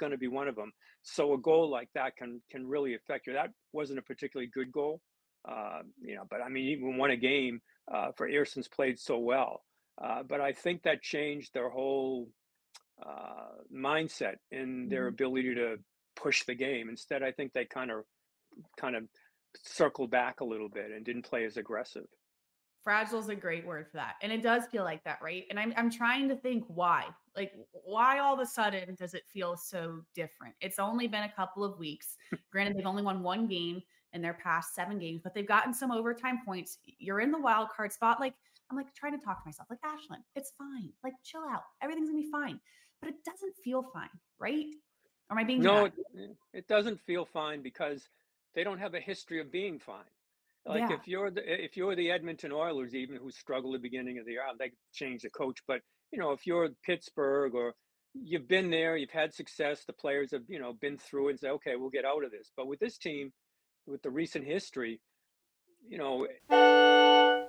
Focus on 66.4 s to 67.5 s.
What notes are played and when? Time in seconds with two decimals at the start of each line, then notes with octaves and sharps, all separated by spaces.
66.51 D4 A4 B4 F#5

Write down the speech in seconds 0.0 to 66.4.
going to be one of them. So a goal like that can can really affect you. That wasn't a particularly good goal Uh, you know, but I mean, even won a game uh, for Ersson's played so well. Uh, but I think that changed their whole uh, mindset and their mm-hmm. ability to push the game. Instead, I think they kind of kind of circled back a little bit and didn't play as aggressive. Fragile is a great word for that. And it does feel like that, right? And I'm I'm trying to think why. Like why all of a sudden does it feel so different? It's only been a couple of weeks. Granted, they've only won one game in their past seven games, but they've gotten some overtime points. You're in the wild card spot. Like I'm like trying to talk to myself, like Ashlyn, it's fine. Like chill out. Everything's gonna be fine. But it doesn't feel fine, right? Or am I being no? It, it doesn't feel fine because they don't have a history of being fine. Like yeah. if you're the if you're the Edmonton Oilers, even who struggled at the beginning of the year, they changed the coach. But you know, if you're Pittsburgh or you've been there, you've had success, the players have you know been through it and say, okay, we'll get out of this. But with this team, with the recent history, you know,